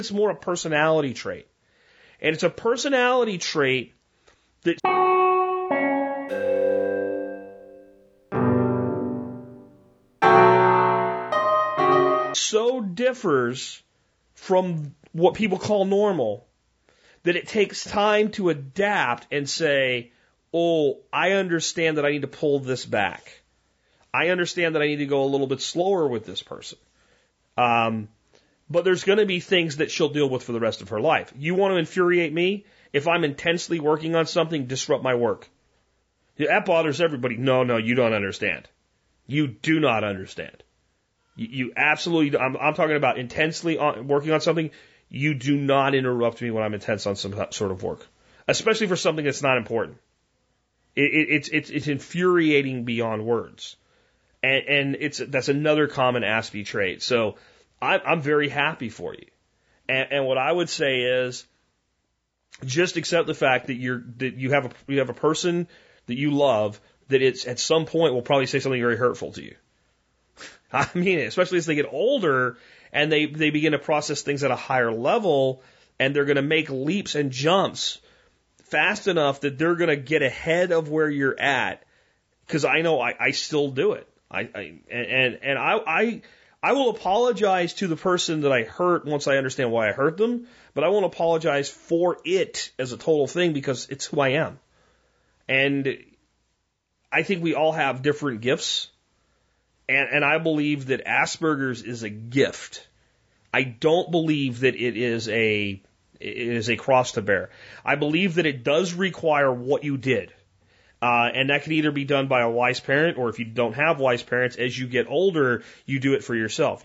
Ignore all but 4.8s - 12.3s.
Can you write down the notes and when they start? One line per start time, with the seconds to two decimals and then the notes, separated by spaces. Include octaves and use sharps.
4.84 F#4
5.71 C#4
6.29 G2 C5
8.32 G2 B2 D3 G3
10.22 B1 F#3 F#4 A4 G5 A5
11.32 D#5 C6
11.77 C#3 F#4 G4
11.92 D#5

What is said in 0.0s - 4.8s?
it's more a personality trait. And it's a personality trait that